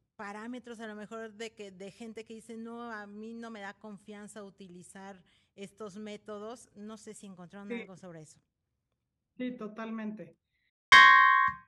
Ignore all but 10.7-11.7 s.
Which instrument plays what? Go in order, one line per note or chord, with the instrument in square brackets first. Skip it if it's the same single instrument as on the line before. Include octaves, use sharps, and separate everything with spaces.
[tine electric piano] C6 C#6 G6 G#6 A#6